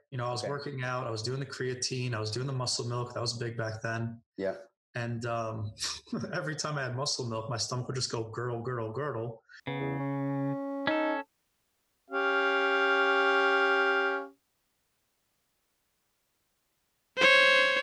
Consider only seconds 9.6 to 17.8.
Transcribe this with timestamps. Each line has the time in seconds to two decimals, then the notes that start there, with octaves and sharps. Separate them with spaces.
9.67 C#3 B3
9.80 E2
10.00 C#4
10.87 C#4 D#4 A4
12.10 C#4 G4 F5
17.17 C5 C#5